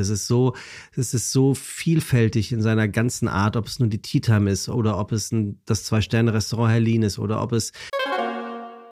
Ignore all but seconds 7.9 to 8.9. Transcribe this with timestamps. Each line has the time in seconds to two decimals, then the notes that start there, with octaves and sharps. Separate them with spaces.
7.93 C#5
8.00 C5
8.06 C#4
8.12 F#4
8.19 A#3